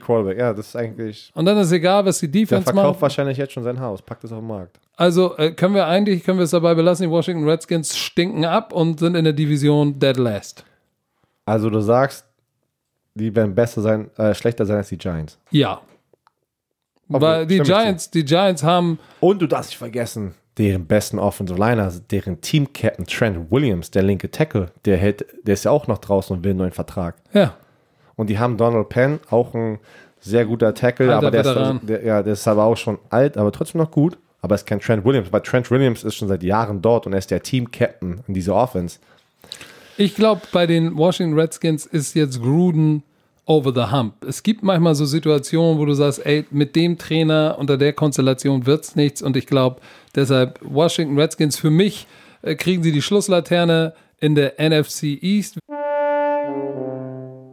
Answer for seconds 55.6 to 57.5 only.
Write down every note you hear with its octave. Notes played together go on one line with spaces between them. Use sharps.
D4
C#3
C3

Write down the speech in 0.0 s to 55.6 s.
Rookie Quarterback. Ja, das ist eigentlich. Und dann ist egal, was die Der Defense verkauft macht. wahrscheinlich jetzt schon sein Haus, packt es auf den Markt. Also äh, können wir eigentlich, können wir es dabei belassen, die Washington Redskins stinken ab und sind in der Division dead last. Also du sagst, die werden besser sein, äh, schlechter sein als die Giants. Ja. Okay, Weil die. Giants, die Giants haben, Und du darfst nicht vergessen, deren besten Offensive Liner, deren Team-Captain Trent Williams, der linke Tackle, der, hält, der ist ja auch noch draußen und will einen neuen Vertrag. ja, Und die haben Donald Penn, auch ein sehr guter Tackle, Alter aber der ist, also, der, ja, der ist aber auch schon alt, aber trotzdem noch gut. Aber ist kein Trent Williams, weil Trent Williams ist schon seit Jahren dort und er ist der Team-Captain in dieser Offense. ich glaube, bei den Washington Redskins ist jetzt Gruden over the hump. Es gibt manchmal so Situationen, wo du sagst, ey, mit dem Trainer unter der Konstellation wird's nichts und ich glaube, deshalb Washington Redskins für mich äh, kriegen sie die Schlusslaterne in der NFC East.